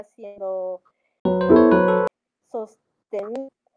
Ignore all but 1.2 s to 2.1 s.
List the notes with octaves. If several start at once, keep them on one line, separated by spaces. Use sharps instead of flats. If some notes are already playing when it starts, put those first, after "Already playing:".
F#3 B4
C5
B3 E4 A4
C#5
F#3 B4
A4